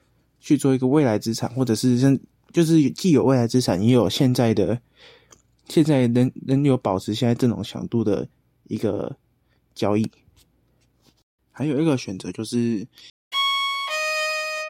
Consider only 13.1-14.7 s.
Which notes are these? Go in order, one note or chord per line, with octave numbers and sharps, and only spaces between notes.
C#6
D#5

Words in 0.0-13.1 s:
去做一个未来资产，或者是像就是既有未来资产，也有现在的现在能能有保持现在这种强度的一个交易。还有一个选择就是